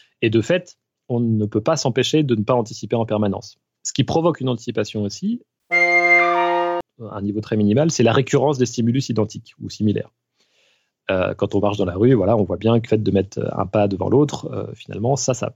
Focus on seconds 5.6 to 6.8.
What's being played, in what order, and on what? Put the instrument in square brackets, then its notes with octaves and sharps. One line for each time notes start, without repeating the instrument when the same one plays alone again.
[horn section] F3 [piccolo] C7
[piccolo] C7
D6
A#5